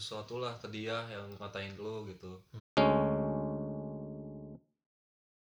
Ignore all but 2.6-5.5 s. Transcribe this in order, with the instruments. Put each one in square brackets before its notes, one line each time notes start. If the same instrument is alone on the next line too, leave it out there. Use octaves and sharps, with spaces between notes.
[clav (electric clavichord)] D2 G#3 C#4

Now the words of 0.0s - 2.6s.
sesuatu lah ke dia yang ngatain lu gitu.